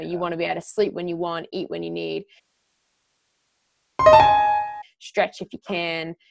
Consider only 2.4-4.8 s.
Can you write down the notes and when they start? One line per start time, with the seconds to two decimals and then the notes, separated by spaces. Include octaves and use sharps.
3.99 C6
4.06 D#5
4.13 A5
4.20 G#5